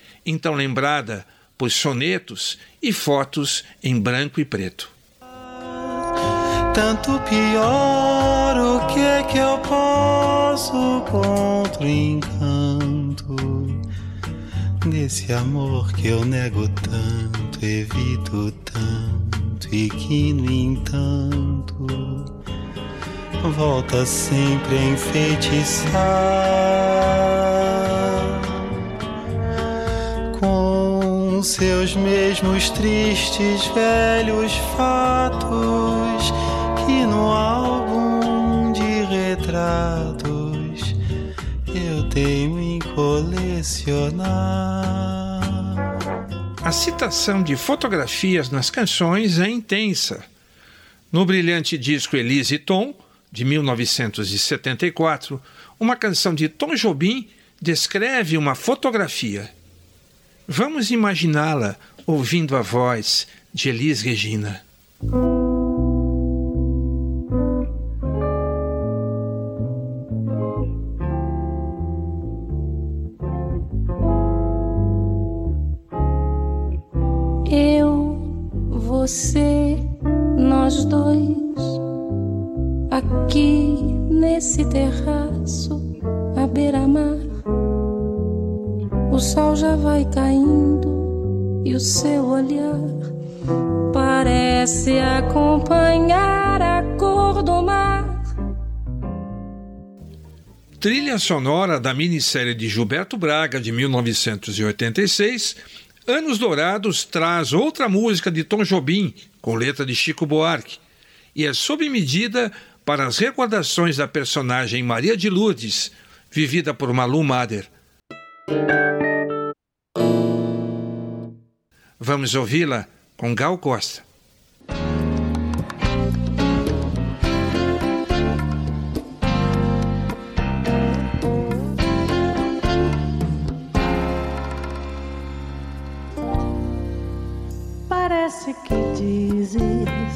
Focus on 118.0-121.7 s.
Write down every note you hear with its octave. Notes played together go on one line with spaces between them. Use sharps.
E5
D3 D#3 G3
C#5 D5 E5 F#5 G6
D4 D#5
A4
F2 A#2 E3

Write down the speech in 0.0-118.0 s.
então lembrada por sonetos e fotos em branco e preto. Tanto pior, o que é que eu posso contra o encanto desse amor que eu nego tanto, evito tanto e que, no entanto, volta sempre a enfeitiçar com seus mesmos tristes velhos fatos que no álbum de retratos eu tenho colecionar. A citação de fotografias nas canções é intensa. No brilhante disco Elise Tom, de 1974, uma canção de Tom Jobim descreve uma fotografia. Vamos imaginá-la ouvindo a voz de Elis Regina. Sol já vai caindo e o seu olhar parece acompanhar a cor do mar. Trilha sonora da minissérie de Gilberto Braga de 1986 Anos Dourados traz outra música de Tom Jobim, com letra de Chico Buarque, e é sob medida para as recordações da personagem Maria de Lourdes, vivida por Malu Mader.